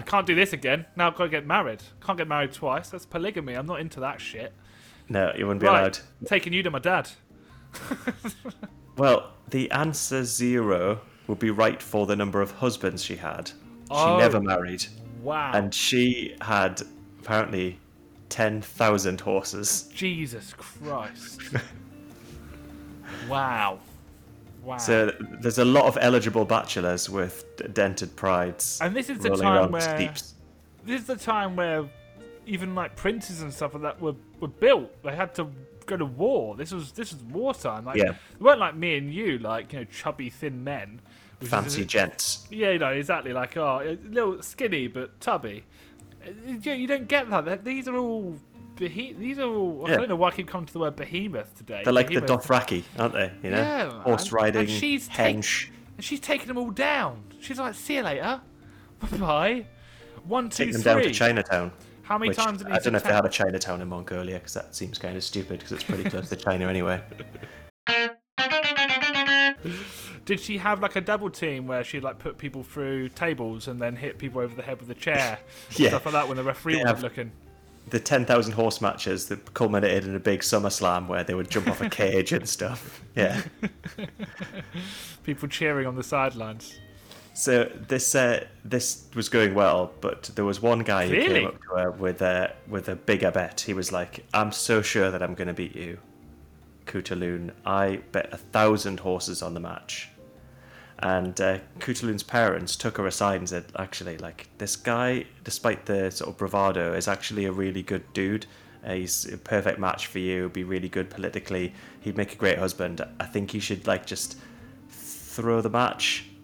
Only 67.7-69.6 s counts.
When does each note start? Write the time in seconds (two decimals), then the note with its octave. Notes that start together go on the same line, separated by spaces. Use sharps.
67.89 A#3
68.39 C4
68.51 D#4
68.64 D4
68.77 C#4
68.89 C4
69.02 D4
69.15 C#4
69.27 C#4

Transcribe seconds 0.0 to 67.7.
Can't do this again. Now I've got to get married. Can't get married twice. That's polygamy. I'm not into that shit. No, you wouldn't be Right. allowed. Taking you to my dad. Well, the answer zero would be right for the number of husbands she had. She Oh. never married, Wow. and she had apparently ten thousand horses. Jesus Christ. wow. Wow. So there's a lot of eligible bachelors with dented prides and this is the time where steppes. this is the time where even like princes and stuff like that were, were built. They had to go to war. This was this was wartime. Like Yeah. they weren't like me and you, like you know, chubby thin men. which is- Fancy gents. Yeah, you know, exactly. Like oh, a little skinny but tubby. Uh, You you don't get. That- These are all. Behe- these are all. I don't know why I keep coming to the word behemoth today. They're like the Behemoth. Dothraki, aren't they? You know, Yeah, horse riding, And she's take- And she's taking them all down. She's like, see you later. Bye bye. One, two, Take them three. down to Chinatown. How many Which, times did I don't know if they had a Chinatown in Mongolia because that seems kind of stupid because it's pretty close to China anyway.